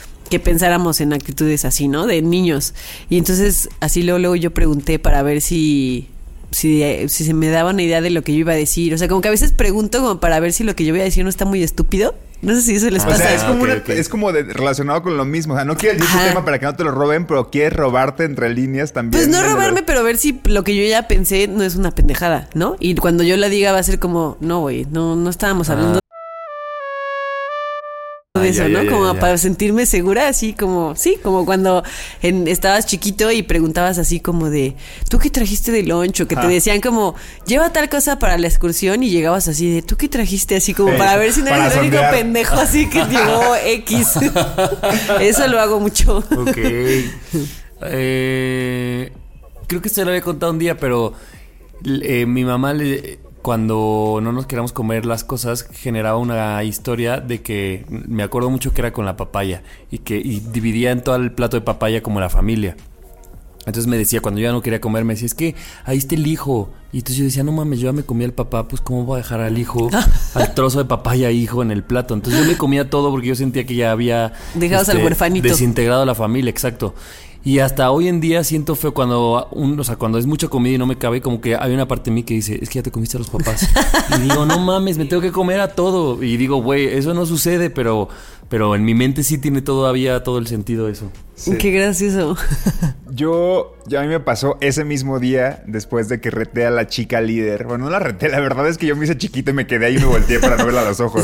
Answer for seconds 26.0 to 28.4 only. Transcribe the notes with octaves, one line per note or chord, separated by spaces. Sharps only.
E5
D5
C#5
D5
D5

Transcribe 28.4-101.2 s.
Ah, de ya, eso, ya, ¿no? ya, como ya. para sentirme segura, así como, sí, como cuando en- estabas chiquito y preguntabas así como de, ¿tú qué trajiste de loncho? Que te Ah. decían como, lleva tal cosa para la excursión y llegabas así de, ¿tú qué trajiste? Así como Sí, para ver si no eres el único pendejo así que llevó X. eso lo hago mucho. Ok. Eh, creo que se lo había contado un día, pero eh, mi mamá le, cuando no nos queríamos comer las cosas generaba una historia de que me acuerdo mucho que era con la papaya y que dividía en todo el plato de papaya como la familia. Entonces me decía, cuando yo ya no quería comer, me decía, es que ahí está el hijo. Y entonces yo decía, no mames, yo ya me comía el papá, pues ¿cómo voy a dejar al hijo, al trozo de papaya hijo en el plato? Entonces yo me comía todo porque yo sentía que ya había... este, Dejabas al huerfanito. Desintegrado a la familia, exacto. Y hasta hoy en día siento feo cuando, un, o sea, cuando es mucha comida y no me cabe, como que hay una parte de mí que dice, es que ya te comiste a los papás. y digo, no mames, me tengo que comer a todo. Y digo, güey, eso no sucede, pero, pero en mi mente sí tiene todavía todo el sentido eso. Qué gracioso. Yo, ya a mí me pasó ese mismo día después de que reté a la chica líder. Bueno, no la reté, la verdad es que yo me hice chiquito y me quedé ahí y me volteé para no verla a los ojos.